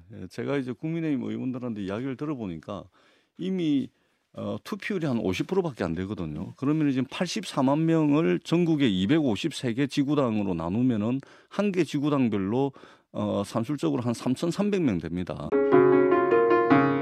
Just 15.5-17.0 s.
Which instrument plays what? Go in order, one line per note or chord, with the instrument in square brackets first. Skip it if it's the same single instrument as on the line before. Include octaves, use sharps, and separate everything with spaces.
[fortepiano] C#4 [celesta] G#4
[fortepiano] C#3 [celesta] F#4
[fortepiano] C#4
F4
[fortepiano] F4 [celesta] A#4
[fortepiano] F4
C#3